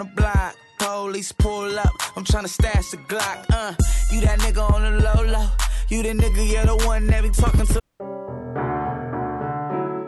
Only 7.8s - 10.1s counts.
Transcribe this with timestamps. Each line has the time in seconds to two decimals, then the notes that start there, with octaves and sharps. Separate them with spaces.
8.00 G3 C#4
8.27 E1
8.56 D2 D3
8.84 E1
9.13 D2 D3
9.41 D3
9.70 F#3 A3 E4